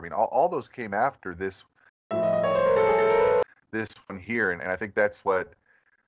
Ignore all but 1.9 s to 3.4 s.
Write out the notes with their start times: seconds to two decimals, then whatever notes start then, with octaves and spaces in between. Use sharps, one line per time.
2.11 A2 F3 E5
2.22 D#5
2.33 D#5
2.43 C#5
2.55 C5
2.66 A#4
2.76 A4
2.87 G#4
2.99 A4
3.09 A#4
3.20 B4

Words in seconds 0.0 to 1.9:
I mean, all, all those came after this